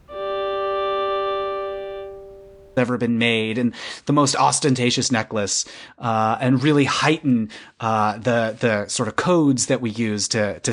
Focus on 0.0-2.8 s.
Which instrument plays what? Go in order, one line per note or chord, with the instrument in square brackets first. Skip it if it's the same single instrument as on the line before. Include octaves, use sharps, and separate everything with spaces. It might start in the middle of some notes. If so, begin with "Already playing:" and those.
[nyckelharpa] G4 D5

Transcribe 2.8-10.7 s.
ever been made and the most ostentatious necklace uh, and really heighten uh, the the sort of codes that we use to to